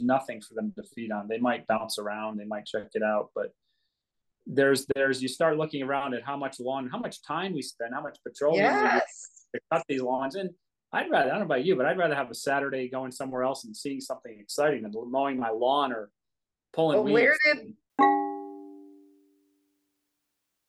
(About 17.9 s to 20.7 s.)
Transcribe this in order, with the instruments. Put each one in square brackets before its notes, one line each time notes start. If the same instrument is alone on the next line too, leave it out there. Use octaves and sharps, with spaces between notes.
[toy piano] D4 G4 F5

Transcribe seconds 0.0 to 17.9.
nothing for them to feed on. They might bounce around they might check it out but there's there's you start looking around at how much lawn how much time we spend how much petroleum yes. to cut these lawns. And i'd rather i don't know about you but i'd rather have a saturday going somewhere else and seeing something exciting than mowing my lawn or pulling but where did